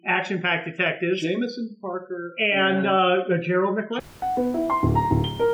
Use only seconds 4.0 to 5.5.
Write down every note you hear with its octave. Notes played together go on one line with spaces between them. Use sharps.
F#5
B3
E4
C6
D1
A#5
D1
G7
A#4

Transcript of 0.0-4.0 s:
action-packed detectives. Jameson Parker and uh, Gerald McRaney.